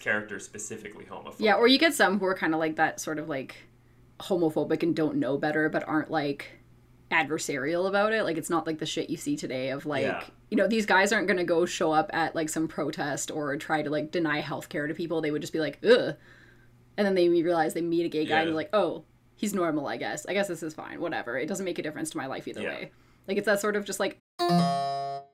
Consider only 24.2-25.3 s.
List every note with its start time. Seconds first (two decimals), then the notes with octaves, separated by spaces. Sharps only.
24.39 F4
24.49 F3
24.58 C#3